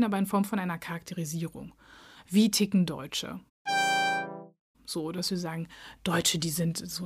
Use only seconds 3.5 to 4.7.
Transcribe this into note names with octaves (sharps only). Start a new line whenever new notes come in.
C#3 E3 G3 G5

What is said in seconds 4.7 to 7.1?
So, dass wir sagen, Deutsche, die sind so,